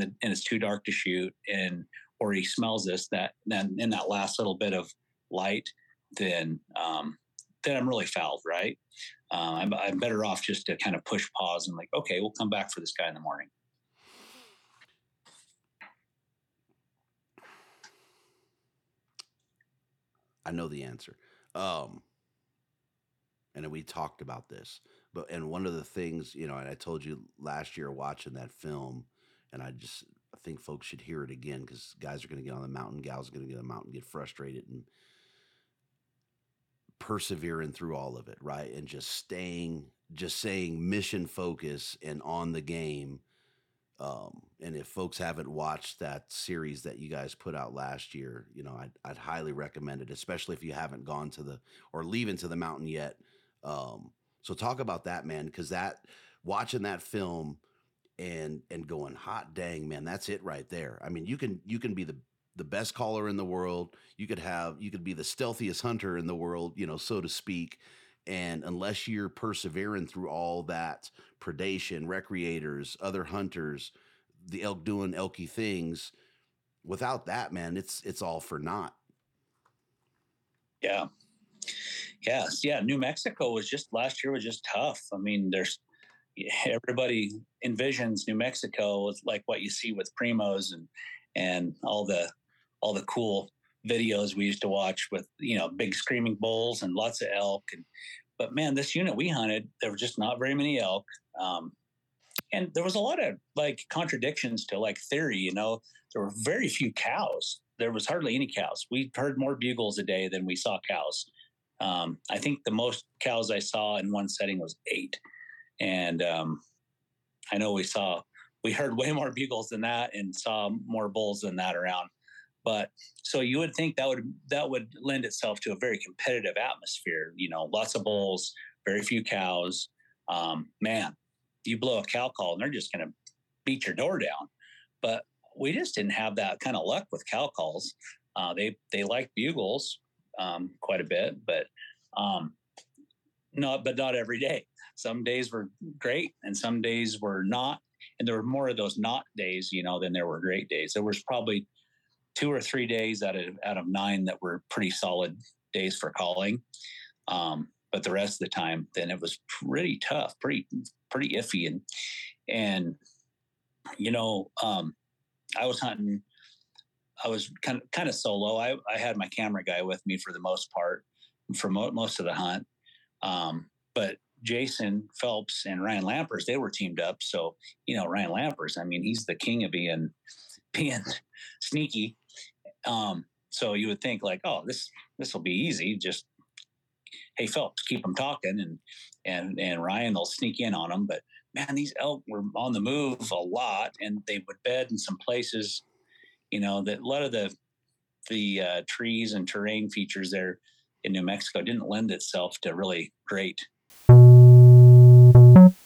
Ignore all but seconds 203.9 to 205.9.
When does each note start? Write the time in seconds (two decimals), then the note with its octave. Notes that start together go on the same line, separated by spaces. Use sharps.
204.09 B2
205.35 B2
205.56 F#3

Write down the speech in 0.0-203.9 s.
the and it's too dark to shoot and or he smells this that then in that last little bit of light then um, then I'm really fouled, right? Uh, I'm, I'm better off just to kind of push pause and like, okay, we'll come back for this guy in the morning. I know the answer. Um, and we talked about this, but and one of the things, you know, and I told you last year watching that film, and I just I think folks should hear it again because guys are going to get on the mountain, gals are going to get on the mountain, get frustrated, and persevering through all of it, right? And just staying, just saying mission focus and on the game. Um, and if folks haven't watched that series that you guys put out last year, you know, I'd, I'd highly recommend it, especially if you haven't gone to the or leaving to the mountain yet. Um, so talk about that, man, because that watching that film and and going, hot dang, man, that's it right there. I mean, you can you can be the the best caller in the world. You could have you could be the stealthiest hunter in the world, you know, so to speak. And unless you're persevering through all that predation, recreators, other hunters, the elk doing elky things, without that, man, it's it's all for naught. Yeah. Yes. Yeah. New Mexico was just last year was just tough. I mean, there's everybody envisions New Mexico with like what you see with primos and and all the all the cool videos we used to watch with you know big screaming bulls and lots of elk and but man this unit we hunted there were just not very many elk. Um, and there was a lot of like contradictions to like theory you know? There were very few cows. There was hardly any cows. We heard more bugles a day than we saw cows. Um, i think the most cows i saw in one setting was eight. And um, i know we saw we heard way more bugles than that and saw more bulls than that around. But so you would think that would that would lend itself to a very competitive atmosphere. You know, lots of bulls, very few cows. Um, man, you blow a cow call and they're just going to beat your door down. But we just didn't have that kind of luck with cow calls. Uh, they they like bugles um, quite a bit, but um, not but not every day. Some days were great, and some days were not. And there were more of those not days, you know, than there were great days. There was probably two or three days out of out of nine that were pretty solid days for calling. Um, but the rest of the time, then it was pretty tough, pretty pretty iffy, and and you know, um, I was hunting. I was kind of kind of solo. I I had my camera guy with me for the most part for mo- most of the hunt, um, but Jason Phelps and Ryan Lampers, they were teamed up. So, you know, Ryan Lampers, I mean, he's the king of being being sneaky. Um, so you would think like, oh, this this will be easy. Just hey Phelps, keep them talking, and and and Ryan they'll sneak in on them. But man, these elk were on the move a lot, and they would bed in some places. You know that a lot of the the uh, trees and terrain features there in New Mexico didn't lend itself to really great